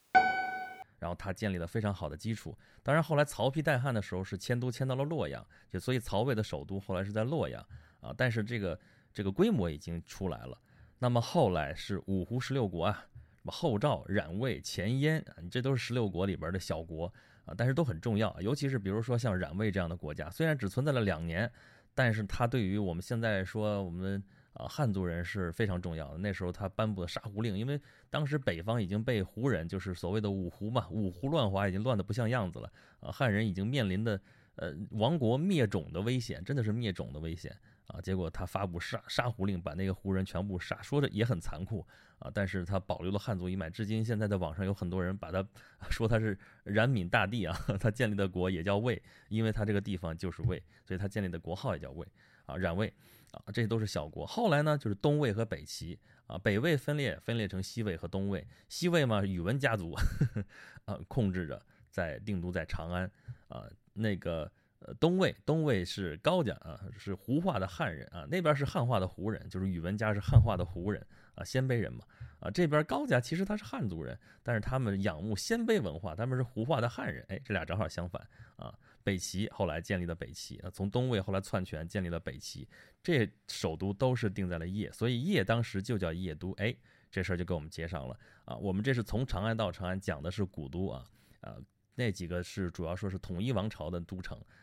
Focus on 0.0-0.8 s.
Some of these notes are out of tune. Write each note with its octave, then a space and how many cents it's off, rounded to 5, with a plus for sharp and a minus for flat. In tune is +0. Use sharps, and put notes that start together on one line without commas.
F#5 +25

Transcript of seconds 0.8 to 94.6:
然后他建立了非常好的基础。当然后来曹丕代汉的时候是迁都迁到了洛阳，就所以曹魏的首都后来是在洛阳啊，但是这个。这个规模已经出来了，那么后来是五胡十六国啊，什么后赵、冉魏、前燕啊，你这都是十六国里边的小国啊，但是都很重要。尤其是比如说像冉魏这样的国家，虽然只存在了两年，但是它对于我们现在说我们啊汉族人是非常重要的。那时候他颁布的杀胡令，因为当时北方已经被胡人，就是所谓的五胡嘛，五胡乱华已经乱得不像样子了啊，汉人已经面临的呃亡国灭种的危险，真的是灭种的危险。啊，结果他发布杀杀胡令，把那个胡人全部杀，说的也很残酷啊。但是他保留了汉族一脉，至今现在在网上有很多人把他说他是冉闵大帝啊， 他建立的国也叫魏，因为他这个地方就是魏，所以他建立的国号也叫魏啊，冉魏啊，这些都是小国。后来呢，就是东魏和北齐啊，北魏分裂分裂成西魏和东魏，西魏嘛，宇文家族呵呵啊控制着，在定都在长安啊，那个。呃，东魏，东魏是高家啊，是胡化的汉人啊，那边是汉化的胡人，就是宇文家是汉化的胡人啊，鲜卑人嘛啊，这边高家其实他是汉族人，但是他们仰慕鲜卑文化，他们是胡化的汉人，哎，这俩正好相反啊。北齐后来建立了北齐啊，从东魏后来篡权建立了北齐，这首都都是定在了邺，所以邺当时就叫邺都，哎，这事儿就给我们接上了啊。我们这是从长安到长安讲的是古都啊，啊，那几个是主要说是统一王朝的都城。